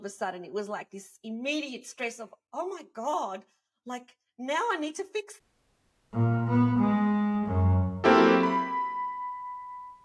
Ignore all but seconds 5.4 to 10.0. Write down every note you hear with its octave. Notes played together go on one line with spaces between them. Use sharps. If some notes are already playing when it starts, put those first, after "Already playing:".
A#2
B3
G#3
F#2
F#3 A#3 C4 E4 G4 A4
B5